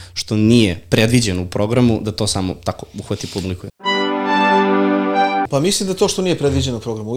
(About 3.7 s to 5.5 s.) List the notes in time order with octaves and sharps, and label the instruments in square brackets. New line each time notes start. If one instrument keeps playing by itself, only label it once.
[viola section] G3 B3 D4 B5
A5
G5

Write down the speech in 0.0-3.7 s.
što nije predviđeno u programu, da to samo tako uhvati publiku?